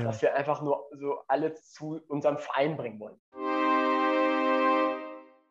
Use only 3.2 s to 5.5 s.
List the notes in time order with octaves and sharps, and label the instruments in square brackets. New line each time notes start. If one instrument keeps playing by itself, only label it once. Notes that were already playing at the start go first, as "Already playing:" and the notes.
[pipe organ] C4 D#4 G4 C5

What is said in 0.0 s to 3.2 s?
dass wir einfach nur so alle zu unserem Verein bringen wollen.